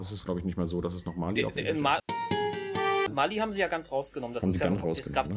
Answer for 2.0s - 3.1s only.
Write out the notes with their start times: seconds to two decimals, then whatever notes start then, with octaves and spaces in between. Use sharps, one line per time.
2.09 A#4
2.31 G#4
2.53 G4
2.75 G4 A4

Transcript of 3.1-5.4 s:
Mali haben sie ja ganz rausgenommen. Das haben ist ja noch, das gab es ne?